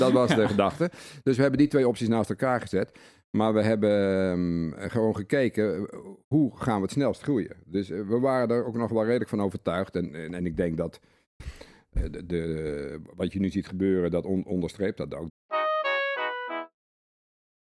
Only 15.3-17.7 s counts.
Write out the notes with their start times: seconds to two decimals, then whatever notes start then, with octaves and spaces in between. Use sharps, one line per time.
15.51 G#3 D#4 F#4 D#5
15.83 G#3 D#4 F#4 C#5
16.16 G#3 D#4 F#4 B4
16.48 G#3 B3 E4